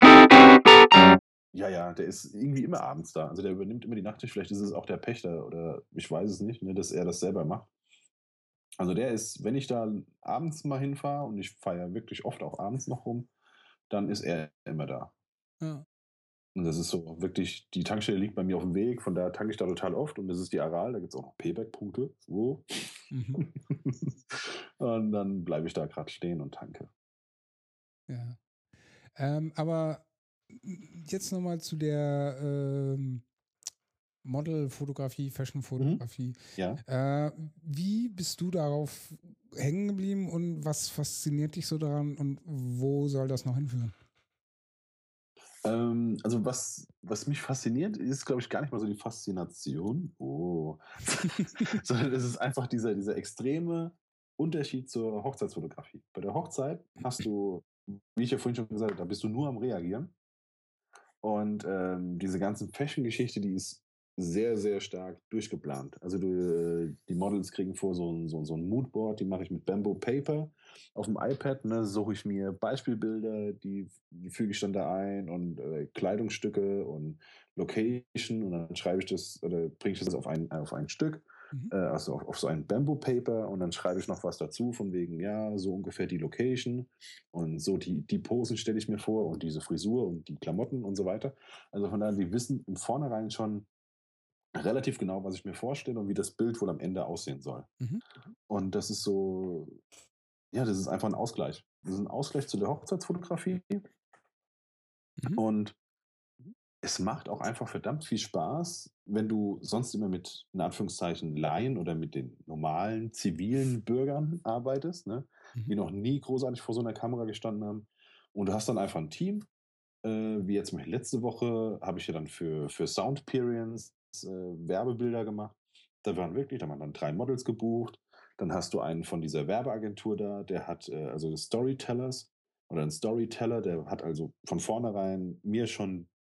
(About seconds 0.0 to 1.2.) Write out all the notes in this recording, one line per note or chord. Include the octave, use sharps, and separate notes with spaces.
B3 C4 D#4 E4 G4 A4
C4 C#4 D#4 F#4 G4 B4
B3 G4 A4 A#5
F#2 G3 A#5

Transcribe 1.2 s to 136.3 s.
ja, ja, der ist irgendwie immer abends da. Also der übernimmt immer die Nachtschicht. Vielleicht ist es auch der Pächter oder ich weiß es nicht, ne, dass er das selber macht. Also der ist, wenn ich da abends mal hinfahre und ich ja wirklich oft auch abends noch rum, dann ist er immer da. Ja. Und das ist so wirklich, die Tankstelle liegt bei mir auf dem Weg, von daher tanke ich da total oft und das ist die Aral, da gibt es auch noch Payback-Punkte. So. Mhm. und dann bleibe ich da gerade stehen und tanke. Ja. Ähm, aber jetzt nochmal zu der ähm, Modelfotografie, Fashionfotografie. Mhm. Ja. Äh, wie bist du darauf hängen geblieben und was fasziniert dich so daran und wo soll das noch hinführen? Ähm, also was, was mich fasziniert, ist, glaube ich, gar nicht mal so die Faszination. Oh. Sondern es ist einfach dieser, dieser extreme Unterschied zur Hochzeitsfotografie. Bei der Hochzeit hast du, wie ich ja vorhin schon gesagt habe, da bist du nur am Reagieren. Und ähm, diese ganzen Fashion-Geschichte, die ist sehr, sehr stark durchgeplant. Also du, äh, die Models kriegen vor so ein, so, so ein Moodboard, die mache ich mit Bamboo Paper. Auf dem iPad ne, suche ich mir Beispielbilder, die, die füge ich dann da ein und äh, Kleidungsstücke und Location und dann schreibe ich das oder bringe ich das auf ein, auf ein Stück. mhm. äh, also auf, auf, so ein Bamboo Paper und dann schreibe ich noch was dazu von wegen, ja, so ungefähr die Location und so die, die Posen stelle ich mir vor und diese Frisur und die Klamotten und so weiter. Also von daher, die wissen im Vornherein schon relativ genau, was ich mir vorstelle und wie das Bild wohl am Ende aussehen soll. Mhm. Und das ist so, ja, das ist einfach ein Ausgleich. Das ist ein Ausgleich zu der Hochzeitsfotografie. Mhm. Und es macht auch einfach verdammt viel Spaß, wenn du sonst immer mit, in Anführungszeichen, Laien oder mit den normalen zivilen Bürgern arbeitest, ne? Mhm. die noch nie großartig vor so einer Kamera gestanden haben. Und du hast dann einfach ein Team. Äh, wie jetzt letzte Woche habe ich ja dann für, für Soundperience äh, Werbebilder gemacht. Da waren wirklich, da waren dann drei Models gebucht. Dann hast du einen von dieser Werbeagentur da, der hat äh, also Storytellers oder ein Storyteller, der hat also von vornherein mir schon